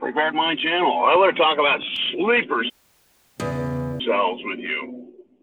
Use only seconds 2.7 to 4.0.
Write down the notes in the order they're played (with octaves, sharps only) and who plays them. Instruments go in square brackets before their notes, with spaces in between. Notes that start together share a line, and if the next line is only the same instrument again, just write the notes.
[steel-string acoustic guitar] E2 [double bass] C#3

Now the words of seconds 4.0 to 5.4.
cells with you.